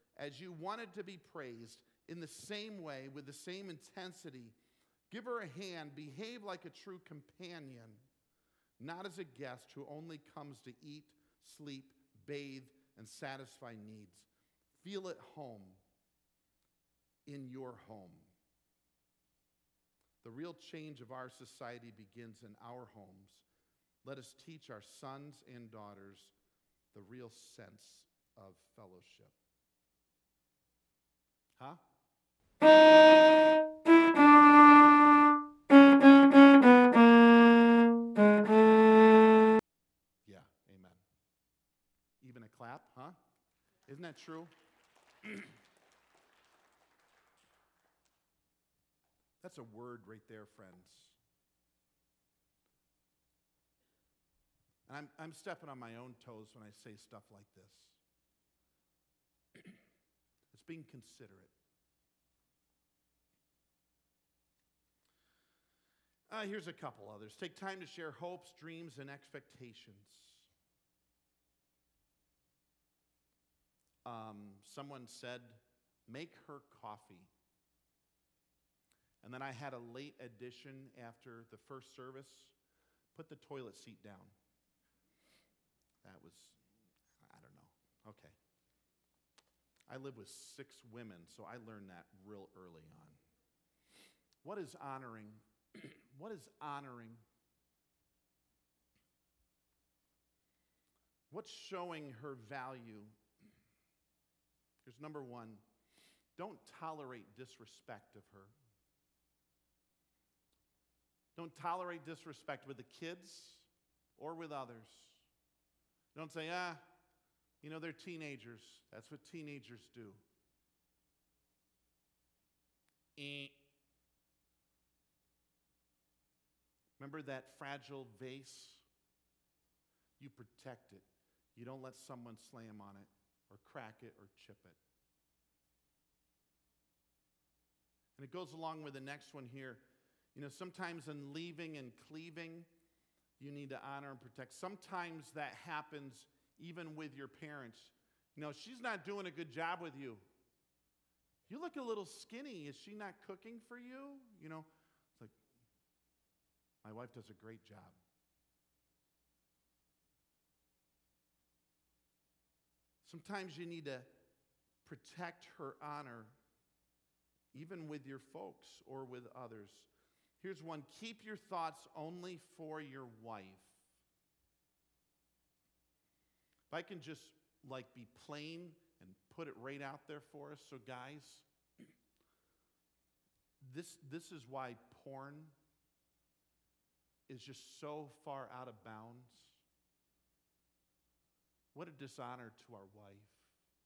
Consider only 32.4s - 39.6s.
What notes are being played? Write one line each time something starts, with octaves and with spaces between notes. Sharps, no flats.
D#4
E4
D4
C#4
C#4
C#4
B3
A#3
G#3
A3